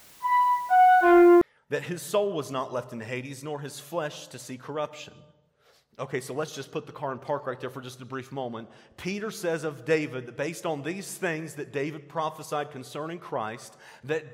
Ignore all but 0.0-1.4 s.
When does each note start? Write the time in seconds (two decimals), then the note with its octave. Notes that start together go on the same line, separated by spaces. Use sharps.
0.24 B5
0.71 F#5
1.02 F4